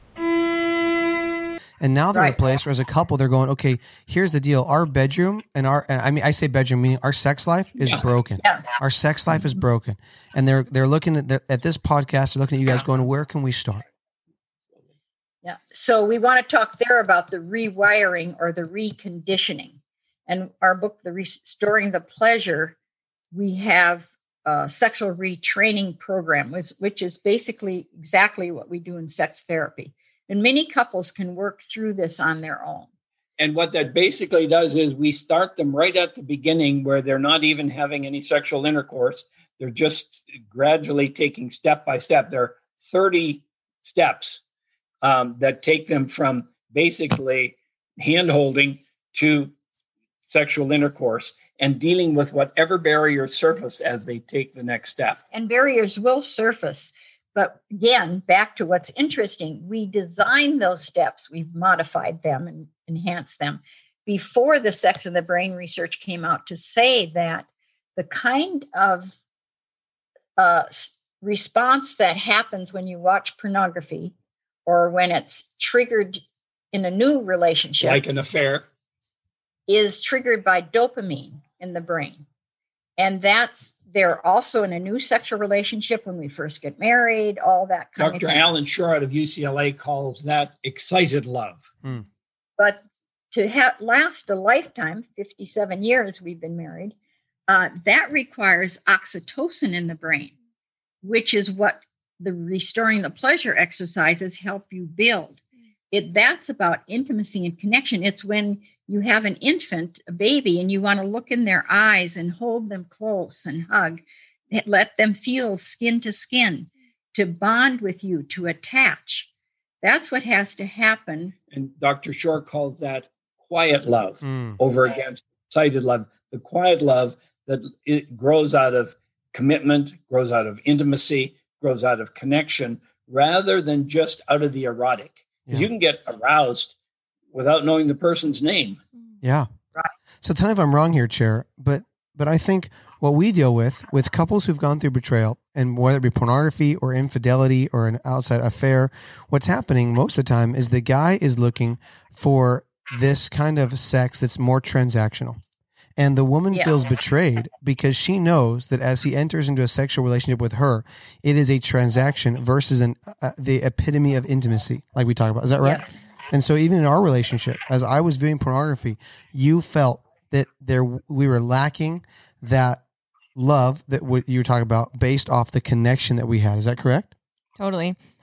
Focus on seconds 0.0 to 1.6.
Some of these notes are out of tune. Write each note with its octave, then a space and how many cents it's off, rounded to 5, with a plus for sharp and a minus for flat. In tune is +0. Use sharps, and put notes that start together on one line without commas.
E4 +35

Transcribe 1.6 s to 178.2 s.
and now they're in a place where, as a couple, they're going, okay, here's the deal: our bedroom and our, and I mean, I say bedroom meaning our sex life is Yeah. broken. Yeah. Our sex life is broken, and they're they're looking at the, at this podcast. They're looking at you guys, going, where can we start? Yeah. So we want to talk there about the rewiring or the reconditioning. And our book, The Restoring the Pleasure, we have a sexual retraining program, which, which is basically exactly what we do in sex therapy. And many couples can work through this on their own. And what that basically does is we start them right at the beginning where they're not even having any sexual intercourse. They're just gradually taking step by step. There are 30 steps um, that take them from basically hand holding to sexual intercourse and dealing with whatever barriers surface as they take the next step. and barriers will surface. But again, back to what's interesting, we designed those steps, we've modified them and enhanced them before the sex and the brain research came out to say that the kind of uh, response that happens when you watch pornography or when it's triggered in a new relationship Like an affair. Is triggered by dopamine in the brain. And that's they're also in a new sexual relationship when we first get married, all that kind Dr. of thing. Dr. Allan Schore out of UCLA calls that excited love. But to have last a lifetime, 57 years we've been married, uh, that requires oxytocin in the brain, which is what the restoring the pleasure exercises help you build. It that's about intimacy and connection. It's when you have an infant, a baby, and you want to look in their eyes and hold them close and hug, let them feel skin to skin, to bond with you, to attach. That's what has to happen And Dr. Schore calls that quiet love. Mm. over against excited love. The quiet love that it grows out of commitment, grows out of intimacy, grows out of connection, rather than just out of the erotic. Because Yeah. you can get aroused without knowing the person's name. Yeah. Right. So tell me if I'm wrong here, Chair, but but I think what we deal with with couples who've gone through betrayal and whether it be pornography or infidelity or an outside affair, what's happening most of the time is the guy is looking for this kind of sex that's more transactional. And the woman Yeah. feels betrayed because she knows that as he enters into a sexual relationship with her, it is a transaction versus an uh, the epitome of intimacy, like we talk about. Is that right? Yes. And so even in our relationship, as I was viewing pornography, you felt that there we were lacking that love that what you were talking about based off the connection that we had. Is that correct? Totally.